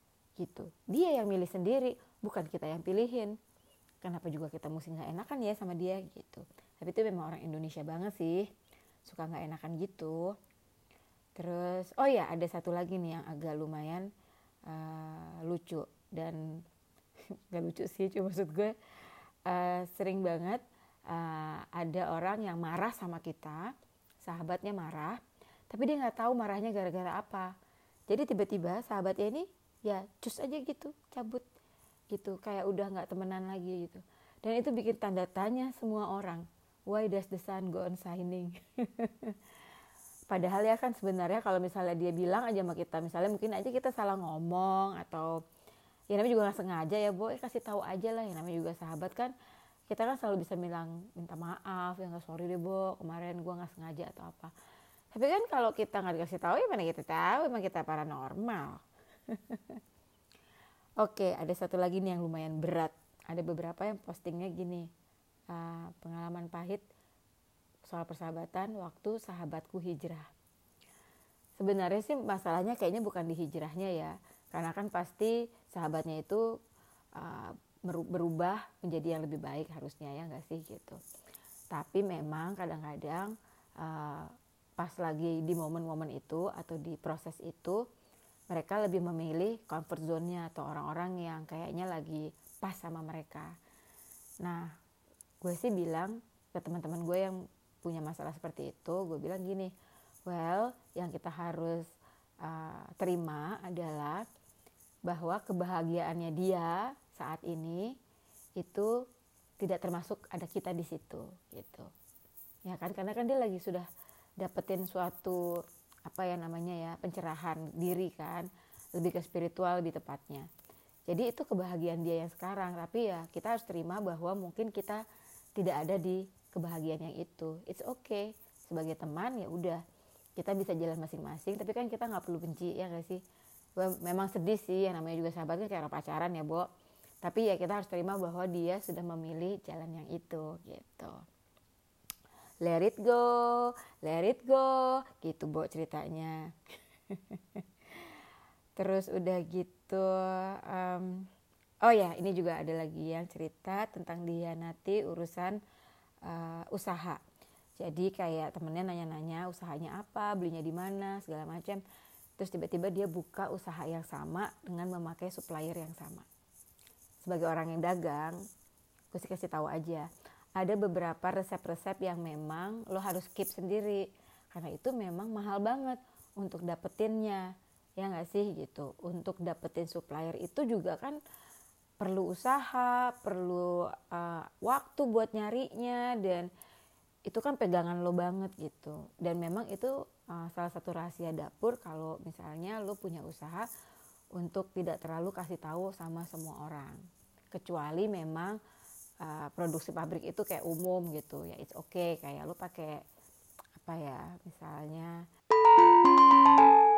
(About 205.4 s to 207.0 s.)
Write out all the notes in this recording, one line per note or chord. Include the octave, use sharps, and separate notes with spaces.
A4 B5
A#5
F4 B5
C#4 C6
C6
C#4 B5
A5
A4 G#5